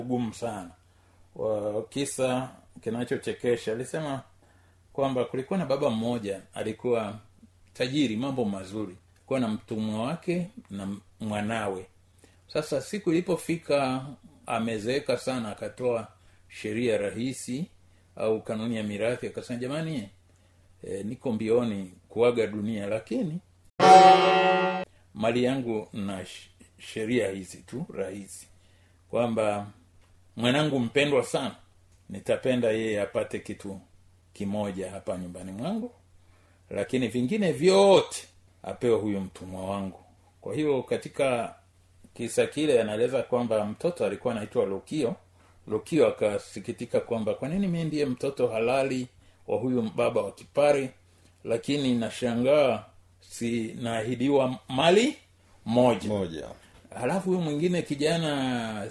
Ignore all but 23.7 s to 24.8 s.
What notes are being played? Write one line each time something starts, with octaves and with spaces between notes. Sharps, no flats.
F3 F#3 A4